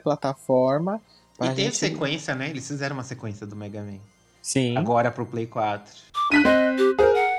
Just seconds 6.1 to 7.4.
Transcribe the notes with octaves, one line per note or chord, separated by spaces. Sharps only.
D6
D4 F#6 B6 D#7
C4 D#5
G4
G#4 A#4 C5
F#5